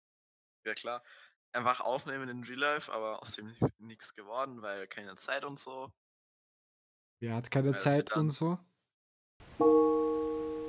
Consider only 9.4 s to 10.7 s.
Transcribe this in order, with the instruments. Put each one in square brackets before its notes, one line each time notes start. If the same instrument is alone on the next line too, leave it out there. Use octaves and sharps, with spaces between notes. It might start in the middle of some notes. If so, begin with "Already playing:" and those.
[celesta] D#4 A#4 F5 G#5 C#6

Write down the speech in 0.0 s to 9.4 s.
Ja klar. Einfach aufnehmen in Real Life, aber aus dem nichts geworden, weil keine Zeit und so. Wer hat keine wird Zeit und so?